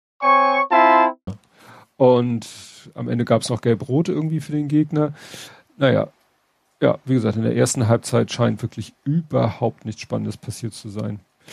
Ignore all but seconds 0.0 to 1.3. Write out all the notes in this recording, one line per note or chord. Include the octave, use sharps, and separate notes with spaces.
C4 C#5 G#5 C#6
C4 E4 F4 E5 A5 C6